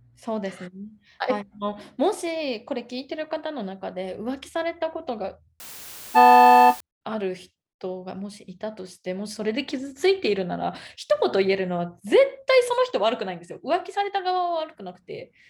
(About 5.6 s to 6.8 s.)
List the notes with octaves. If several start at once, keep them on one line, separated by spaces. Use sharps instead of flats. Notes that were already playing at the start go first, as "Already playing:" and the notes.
B3 A5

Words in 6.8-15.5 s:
ある人がもしいたとして、もしそれで傷ついているなら、一言言えるのは絶対その人悪くないんですよ。浮気された側は悪くなくて、